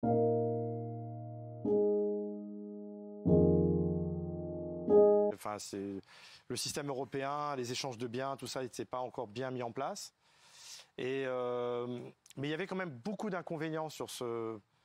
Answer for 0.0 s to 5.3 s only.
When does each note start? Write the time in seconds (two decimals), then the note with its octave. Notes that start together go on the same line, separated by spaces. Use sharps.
0.03 A#2 A#3 D#4 A#4 F5
1.64 G#3 D#4 G#4
3.25 F2 D#3 A#3 F4 G#4
4.88 G#3 D#4 G#4 D#5